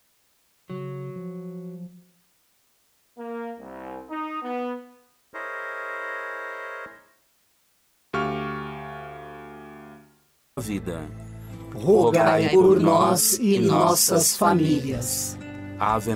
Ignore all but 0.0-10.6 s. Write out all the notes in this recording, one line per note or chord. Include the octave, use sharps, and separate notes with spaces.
C#3 F#3
F3
A#3
C2
D#4
B3
E4 G#4 A#4 C5 C#5 D#5
D2 G4 F5 C#6 F6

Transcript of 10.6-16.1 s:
Vida, rogai por nós e nossas famílias. Ave